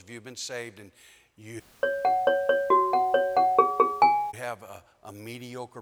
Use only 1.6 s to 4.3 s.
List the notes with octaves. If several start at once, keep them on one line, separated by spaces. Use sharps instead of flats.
C#5
F#5
C#5
C#5
F#4
F#5
C#5
F#5
G#4
G#4
G#5